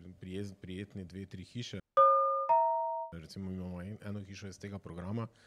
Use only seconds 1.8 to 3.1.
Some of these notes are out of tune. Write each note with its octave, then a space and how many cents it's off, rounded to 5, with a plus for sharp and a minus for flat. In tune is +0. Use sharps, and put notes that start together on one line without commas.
C#5 -35 D#6 -45
E5 -15 A#5 +0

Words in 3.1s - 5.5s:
Recimo imamo en, eno hišo iz tega programa,